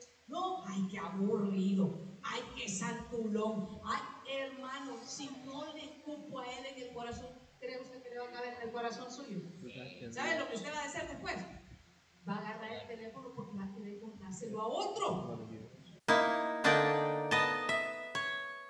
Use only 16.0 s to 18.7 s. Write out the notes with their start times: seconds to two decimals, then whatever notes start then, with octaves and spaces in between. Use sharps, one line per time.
16.08 A#3 D#4 E4
16.64 D3 A#3 D4 D#4 D5 G5
17.31 B3 D#5 A5
17.69 E5
18.15 C#5